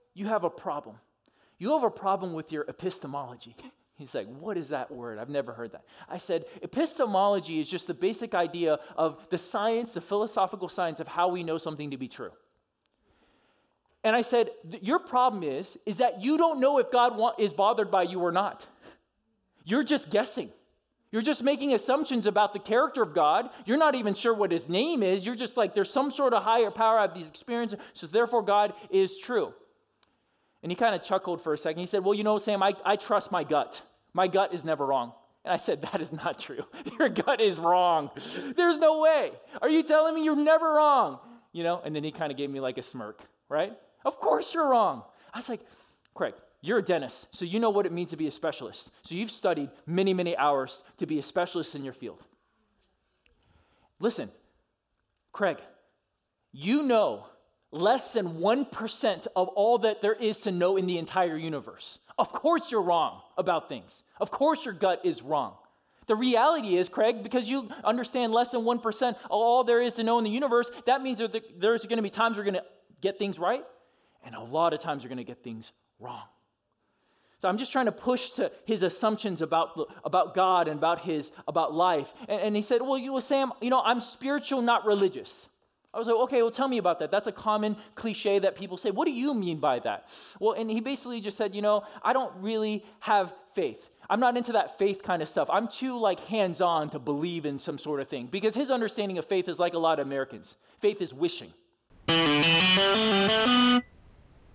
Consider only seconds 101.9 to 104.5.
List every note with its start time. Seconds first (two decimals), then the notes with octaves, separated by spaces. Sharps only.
102.09 E3
102.26 D3
102.42 E3
102.60 F#3
102.77 G3
102.94 A3
103.12 G3
103.28 A3
103.45 B3